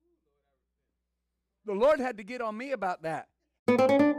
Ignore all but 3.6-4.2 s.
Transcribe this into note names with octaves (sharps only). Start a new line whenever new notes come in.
B3
C4
C#4
D4